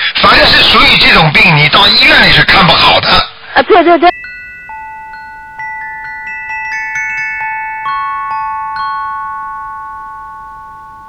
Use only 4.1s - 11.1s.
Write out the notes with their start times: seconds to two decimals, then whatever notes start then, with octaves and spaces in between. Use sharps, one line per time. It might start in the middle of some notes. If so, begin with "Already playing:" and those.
Already playing: B6 E7
4.24 F#6
4.69 A5
5.13 F#6
5.59 A5 B6
5.81 A6
6.04 F#6 B6
6.27 B6 E7
6.49 A5 B6 E7
6.65 B6
6.72 A6 C#7
6.95 F#6 A6 C#7
7.10 E7
7.17 A6 C#7
7.41 A5 A6
7.85 C#6 F#6
8.31 A5
8.76 C#6 F#6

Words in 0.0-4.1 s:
凡是属于这种病，你到医院里是看不好的。啊，对对对。